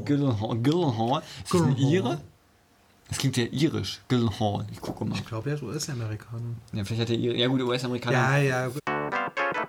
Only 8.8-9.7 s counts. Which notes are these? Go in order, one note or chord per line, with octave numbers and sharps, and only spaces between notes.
D2 D3 F#4
G3 B3 C4 G4 C5 F5
C#4 F4 G#4 A4 C5 C#5
A3 A#3 D#4 E4 A4 B4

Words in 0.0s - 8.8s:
Gyllenhaal. Gyllenhaal. Ist das ein. Ire? Das klingt ja irisch. Gyllenhaal. Ich gucke mal. ich glaube, er ist US-Amerikaner. Ja, vielleicht hat er Ire, ja gut, US-Amerikaner. Ja, ja, gut.